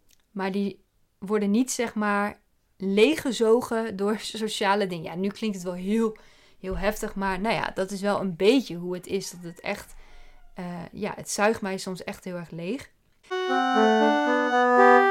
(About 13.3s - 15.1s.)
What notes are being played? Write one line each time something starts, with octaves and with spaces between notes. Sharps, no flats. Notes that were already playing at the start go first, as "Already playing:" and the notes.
Already playing: F#4 F#5
C4
A3
D4
B3
B3
G4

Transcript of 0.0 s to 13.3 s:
Maar die worden niet zeg maar leeggezogen door sociale dingen. Ja, nu klinkt het wel heel, heel heftig, maar nou ja, dat is wel een beetje hoe het is. Dat het echt, uh, ja, het zuigt mij soms echt heel erg leeg.